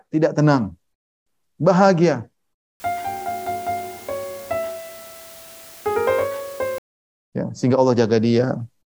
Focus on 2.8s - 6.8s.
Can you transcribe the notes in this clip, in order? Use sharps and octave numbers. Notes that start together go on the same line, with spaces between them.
F5
G5
F5
F5
F5
C#5
E5
G#4
A#4
C5
C#5
C5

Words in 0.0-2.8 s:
tidak tenang. Bahagia.